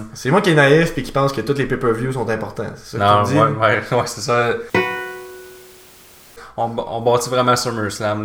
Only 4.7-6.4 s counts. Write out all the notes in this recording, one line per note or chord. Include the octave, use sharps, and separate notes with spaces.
F#4 B4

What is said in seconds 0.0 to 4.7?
C'est moi qui est naïf puis qui pense que tous les pay-per-views sont importants. C'est ça Non, que tu me ouais, dis. ouais, ouais, c'est ça.